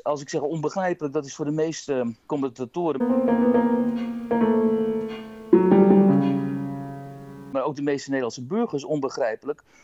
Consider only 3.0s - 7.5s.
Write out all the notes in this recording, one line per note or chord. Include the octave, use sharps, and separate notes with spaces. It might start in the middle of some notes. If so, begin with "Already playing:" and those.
Already playing: A#3 B3
C4
A#3
B3
A#3
A#3
A3
F#3
G3
G3
C#3